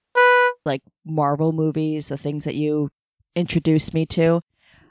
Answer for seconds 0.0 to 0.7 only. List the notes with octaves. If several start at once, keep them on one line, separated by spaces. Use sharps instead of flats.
B4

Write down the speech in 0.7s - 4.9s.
like Marvel movies, the things that you introduced me to,